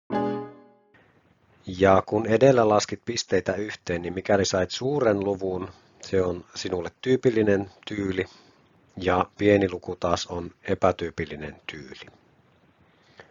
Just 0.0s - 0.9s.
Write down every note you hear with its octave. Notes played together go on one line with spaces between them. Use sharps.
B2 G#3 D4 G#4